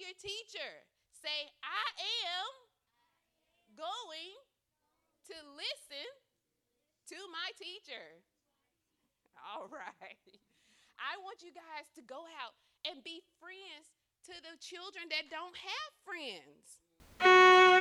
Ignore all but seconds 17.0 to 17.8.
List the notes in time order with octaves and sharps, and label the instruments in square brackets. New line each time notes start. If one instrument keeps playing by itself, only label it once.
[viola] F#4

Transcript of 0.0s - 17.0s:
your teacher. Say, I am going to listen to my teacher. All right. I want you guys to go out and be friends to the children that don't have friends.